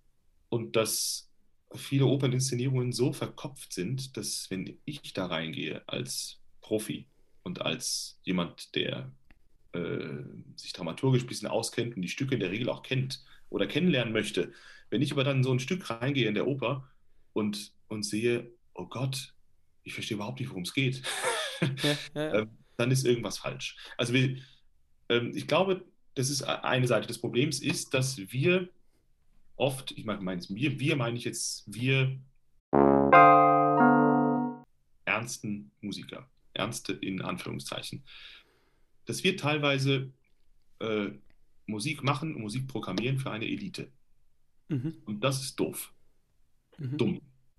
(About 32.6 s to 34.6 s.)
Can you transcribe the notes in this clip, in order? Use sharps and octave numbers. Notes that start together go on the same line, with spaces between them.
C#2
D3 C5 F5 G5 D#6 C7
B3 A#5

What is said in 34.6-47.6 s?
ernsten Musiker, ernste in Anführungszeichen, dass wir teilweise äh, Musik machen und Musik programmieren für eine Elite. Mhm. Und das ist doof. Mhm. Dumm.